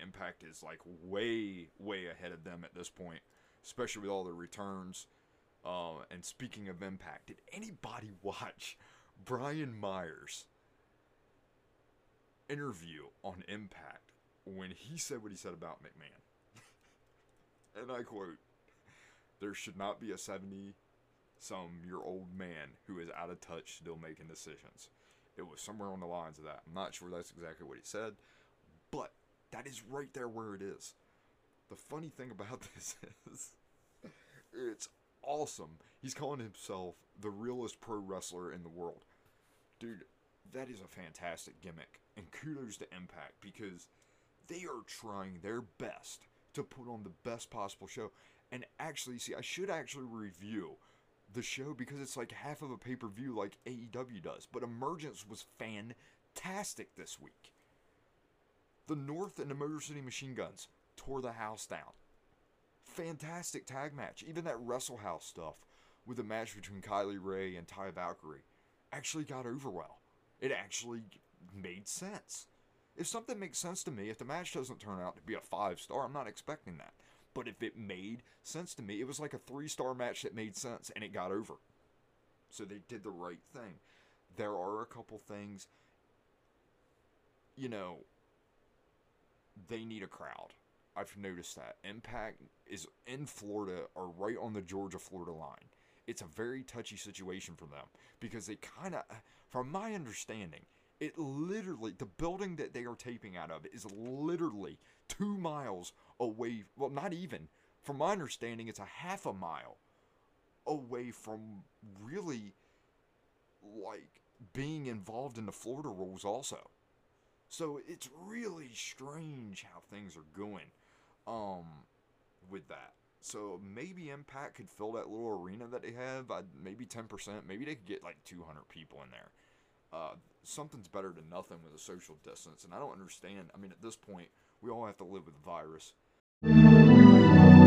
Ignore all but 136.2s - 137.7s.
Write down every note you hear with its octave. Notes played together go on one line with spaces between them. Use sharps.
D#2 D#3 A3 A5
A2 G3 B3 B5
F#2 D#3 F#3 B3 A5